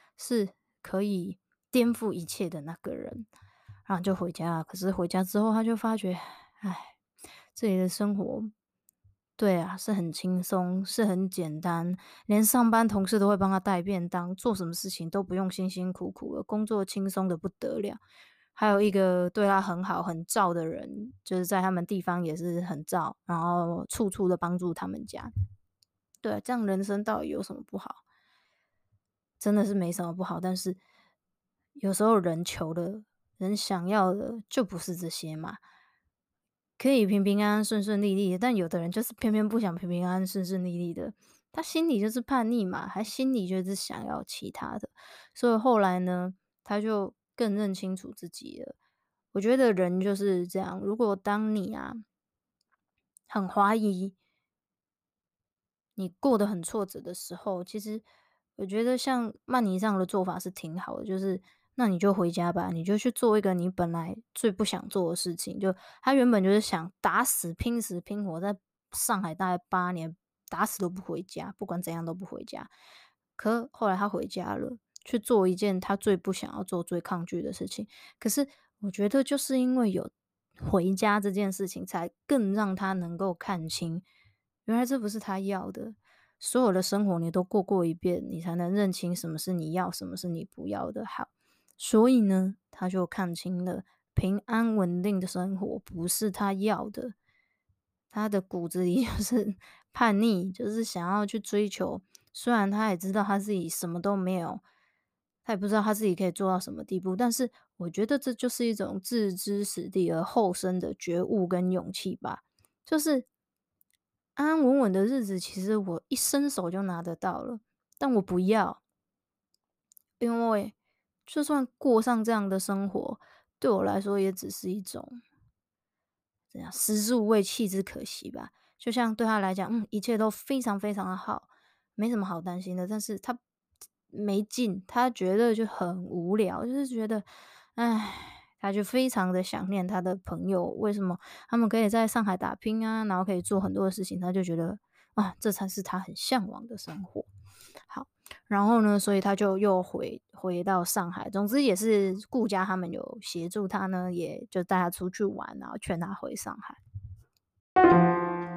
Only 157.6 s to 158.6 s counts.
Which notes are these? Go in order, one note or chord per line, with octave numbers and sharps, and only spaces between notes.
F#4
F4
F3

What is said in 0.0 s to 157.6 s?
是可以颠覆一切的那个人，然后就回家。可是回家之后，他就发觉，哎，这里的生活，对啊，是很轻松，是很简单，连上班同事都会帮他带便当，做什么事情都不用辛辛苦苦的，工作轻松的不得了。还有一个对他很好、很照的人，就是在他们地方也是很照，然后处处的帮助他们家。对，这样人生到底有什么不好？真的是没什么不好。但是有时候人求的、人想要的就不是这些嘛。可以平平安安、顺顺利利，但有的人就是偏偏不想平平安安、顺顺利利的，他心里就是叛逆嘛，还心里就是想要其他的。所以后来呢，他就。更认清楚自己了。我觉得人就是这样。如果当你啊很怀疑，你过得很挫折的时候，其实我觉得像曼妮这样的做法是挺好的。就是那你就回家吧，你就去做一个你本来最不想做的事情。就他原本就是想打死拼死拼活在上海待八年，打死都不回家，不管怎样都不回家。可后来他回家了。去做一件他最不想要做、最抗拒的事情。可是我觉得就是因为有回家这件事情，才更让他能够看清，原来这不是他要的。所有的生活你都过过一遍，你才能认清什么是你要，什么是你不要的。好，所以呢，他就看清了平安稳定的生活不是他要的。他的骨子里 就是叛逆，就是想要去追求。虽然他也知道他自己什么都没有，他也不知道他自己可以做到什么地步，但是我觉得这就是一种置之死地而后生的觉悟跟勇气吧，就是。安安稳稳的日子，其实我一伸手就拿得到了，但我不要，因为就算过上这样的生活，对我来说也只是一种怎样食之无味，弃之可惜吧。就像对他来讲，嗯，一切都非常非常的好，没什么好担心的。但是他没劲，他觉得就很无聊，就是觉得，唉。他就非常的想念他的朋友，为什么他们可以在上海打拼啊，然后可以做很多的事情，他就觉得啊，这才是他很向往的生活。好，然后呢，所以他就又回回到上海，总之也是顾家他们有协助他呢，也就带他出去玩，然后劝他回上海。